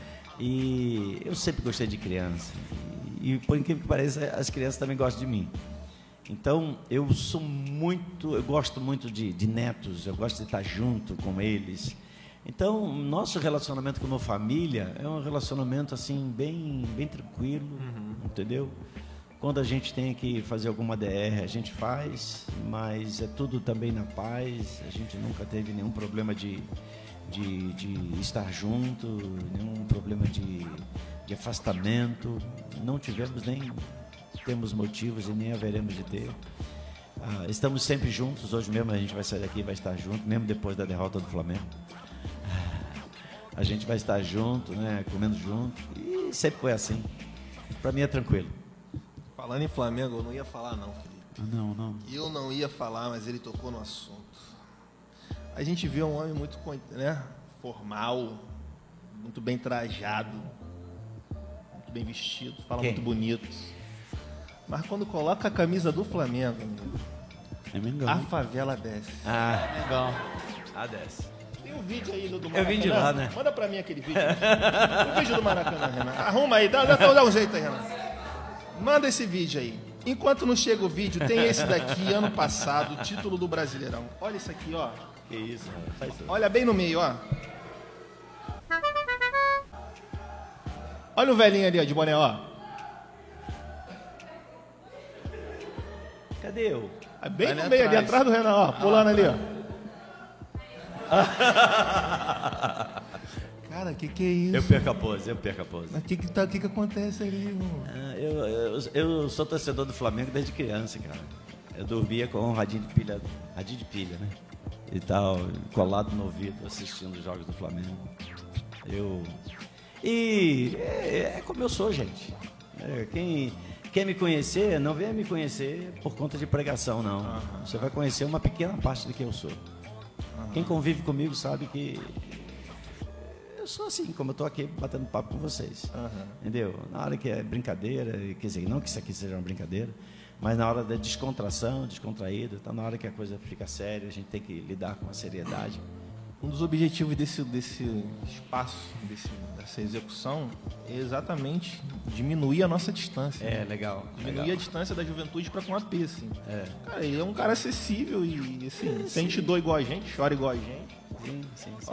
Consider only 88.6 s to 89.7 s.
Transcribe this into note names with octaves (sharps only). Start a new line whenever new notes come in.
E4
D5
D5
B4
B4
C#5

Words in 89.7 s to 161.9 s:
Olha o velhinho ali, ó, de boné, ó. Cadê eu? É bem Ali no meio ali, atrás. atrás do Renan, ó. Pulando ali, ó. Cara, que que é isso? Eu perco a pose, eu perco a pose. O que que, tá, que que acontece ali, irmão? Ah, Eu, eu, eu sou torcedor do Flamengo desde criança, cara. Eu dormia com um radinho de pilha, radinho de pilha, né? E tal, colado no ouvido, assistindo os jogos do Flamengo. Eu. E é, é como eu sou, gente. É, quem quer me conhecer, não venha me conhecer por conta de pregação, não. Você vai conhecer uma pequena parte do que eu sou. Quem convive comigo sabe que eu sou assim, como eu tô aqui batendo papo com vocês. Entendeu? Na hora que é brincadeira, quer dizer, não que isso aqui seja uma brincadeira, mas na hora da descontração, descontraído, tá na hora que a coisa fica séria, a gente tem que lidar com a seriedade. Um dos objetivos desse, desse espaço, desse, dessa execução, é exatamente diminuir a nossa distância. É, legal. Diminuir legal. a distância da juventude para com a P, assim. É. Cara, ele é um cara acessível e, assim, sente dor igual a gente, chora igual a gente. Sim, sim, sim.